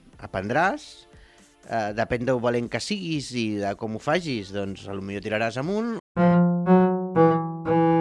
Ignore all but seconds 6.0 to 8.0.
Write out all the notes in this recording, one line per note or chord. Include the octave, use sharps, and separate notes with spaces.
F3
F#3
E3
E3